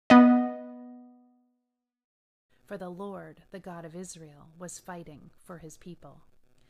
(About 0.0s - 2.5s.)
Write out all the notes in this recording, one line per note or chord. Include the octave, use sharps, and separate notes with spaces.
B3 D#5